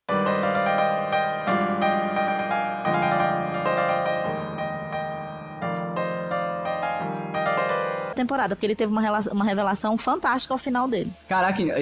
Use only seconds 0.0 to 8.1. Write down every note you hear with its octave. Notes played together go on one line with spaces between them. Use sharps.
G#1 G2 D#3 G3 B4 D5
C5 D#5
D5 F5
D5 F5
D#5 G5
D#5 G5
D#5 G5
G#1 G2 F3 G#3 D5 F5
D#5 G5
D#5 G5
D#5 G5
D#5 G5
F5 G#5
G1 F2 D3 F3 G#3 D#5 G5
F5 G#5
D#5 G5
D5 F5
D#5 G5
D5 F5
C5 D#5
D5 F5
D#5 G5
D#5 G5
F1 D#2 D#3 G#3
D#5 G5
D#5 G5
F1 F2 D#3 D5 F5
C5 D#5
D5 F5
D#5 G5
F5 G#5
F2 D#3 G3
D#5 G5
D5 F5
C5 D#5
B4 D5